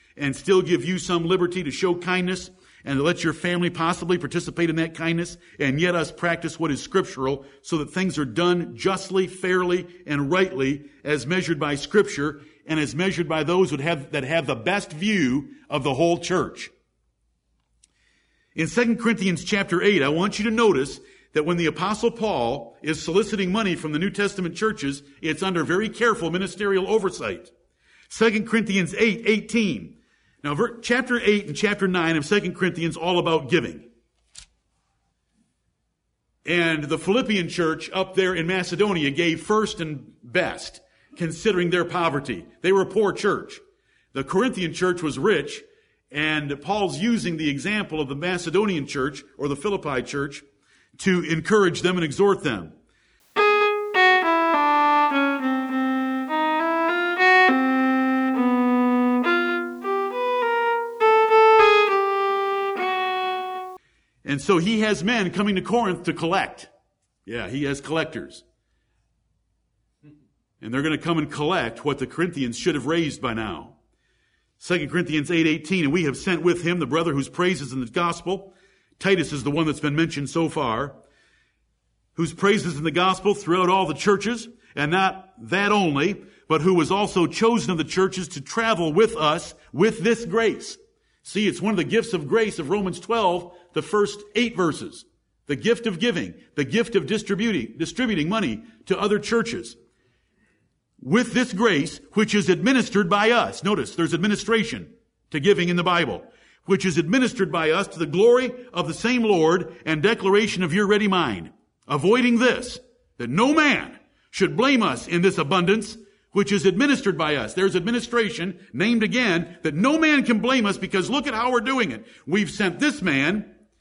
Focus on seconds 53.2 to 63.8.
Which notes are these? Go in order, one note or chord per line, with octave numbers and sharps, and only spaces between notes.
G#4
F#4
E4
D4
C#4
C4
C4
D#4
E4
F4
F#4
C4
B3
F4
G4
B4
A#4
A4
A4
G#4
G4
F#4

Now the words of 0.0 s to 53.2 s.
And still give you some liberty to show kindness and to let your family possibly participate in that kindness, and yet us practice what is scriptural so that things are done justly, fairly, and rightly as measured by scripture and is measured by those that have, that have the best view of the whole church. In 2 Corinthians chapter 8, I want you to notice that when the apostle Paul is soliciting money from the New Testament churches, it's under very careful ministerial oversight. 2 Corinthians 8, 18. Now, chapter 8 and chapter 9 of 2 Corinthians all about giving. And the Philippian church up there in Macedonia gave first and best, considering their poverty. They were a poor church. The Corinthian church was rich, and Paul's using the example of the Macedonian church or the Philippi church to encourage them and exhort them.